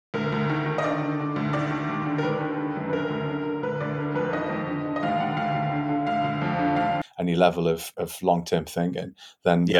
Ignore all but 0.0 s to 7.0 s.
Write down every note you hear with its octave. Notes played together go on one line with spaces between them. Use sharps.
D2 A#4
D2
D#3
D#3
D#5
D3 D5
D3
D3
D2
D#3 D5
D#3
D#2
D3
A#4
D#2 B4
D#3
D3
F#2
B4
D3 A#4
D2
D3
D3
D2 B4
D2 D5
D3 A#4
F2 B4
D#3 D#5
F2
D3
D3
D#5
D#2 F5
D#2 F#5
D2 F5
D2
D3
D3
D2 F5
D2
F2
D3
D#2 F5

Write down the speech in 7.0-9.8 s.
any level of, of long term thinking, then, yeah.